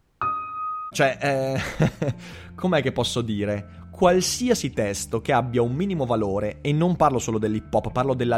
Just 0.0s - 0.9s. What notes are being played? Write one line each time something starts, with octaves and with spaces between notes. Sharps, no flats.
D#6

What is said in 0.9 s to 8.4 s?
Cioè, eh, com'è che posso dire? Qualsiasi testo che abbia un minimo valore, e non parlo solo dell'hip hop, parlo della